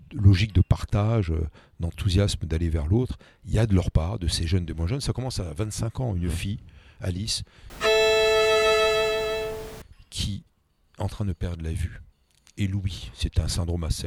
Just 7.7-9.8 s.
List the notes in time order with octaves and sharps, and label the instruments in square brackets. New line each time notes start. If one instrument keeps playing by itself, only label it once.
[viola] A4 E5